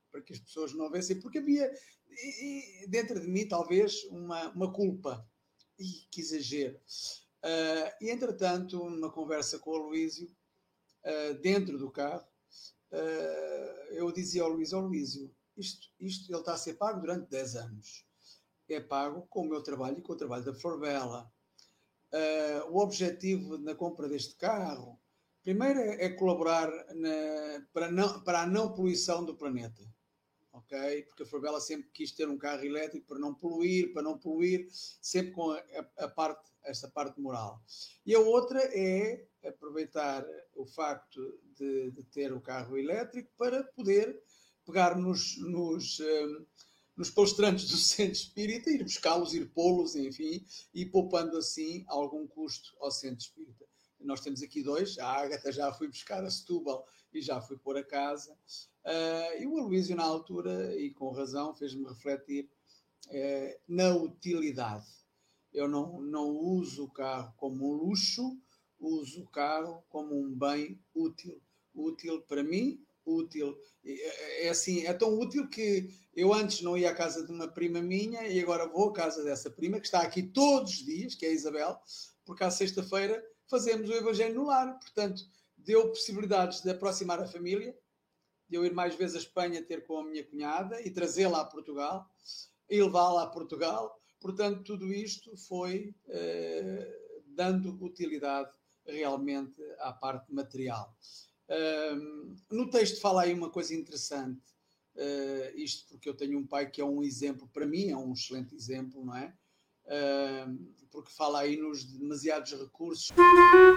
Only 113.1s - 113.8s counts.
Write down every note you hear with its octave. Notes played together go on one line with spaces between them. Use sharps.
F4
F4
F#4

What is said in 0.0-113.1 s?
para que as pessoas não vissem, porque havia e, e, dentro de mim talvez uma, uma culpa. E que exagero. Uh, e, entretanto, numa conversa com o Luísio, uh, dentro do carro, uh, eu dizia ao Luísio, ao Luísio, isto, isto ele está a ser pago durante 10 anos. É pago com o meu trabalho e com o trabalho da Florbela. o objetivo na compra deste carro, primeiro é, é colaborar na, para, não, para a não poluição do planeta ok? Porque a Fabela sempre quis ter um carro elétrico para não poluir, para não poluir, sempre com a, a, parte, essa parte moral. E a outra é aproveitar o facto de, de ter o carro elétrico para poder pegar nos, nos, um, nos palestrantes do centro espírita, ir buscá-los, ir pô-los, enfim, e poupando assim algum custo ao centro espírita. Nós temos aqui dois, a Ágata já fui buscar a Setúbal e já fui pôr a casa. Uh, e o Aloísio, na altura, e com razão, fez-me refletir uh, na utilidade. Eu não, não uso o carro como um luxo, uso o carro como um bem útil. Útil para mim, útil. É, é assim, é tão útil que eu antes não ia à casa de uma prima minha e agora vou à casa dessa prima, que está aqui todos os dias, que é a Isabel, porque à sexta-feira fazemos o Evangelho no lar. Portanto, deu possibilidades de aproximar a família, de eu ir mais vezes à Espanha ter com a minha cunhada e trazê-la a Portugal e levá-la a Portugal. Portanto, tudo isto foi eh, dando utilidade realmente à parte material. Um, no texto fala aí uma coisa interessante, uh, isto porque eu tenho um pai que é um exemplo, para mim é um excelente exemplo, não é? Uh, porque fala aí nos demasiados recursos